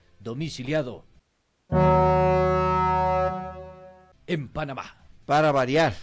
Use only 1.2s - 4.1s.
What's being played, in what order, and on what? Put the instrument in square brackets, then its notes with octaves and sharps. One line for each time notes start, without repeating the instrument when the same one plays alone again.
[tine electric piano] D#2 [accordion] F#3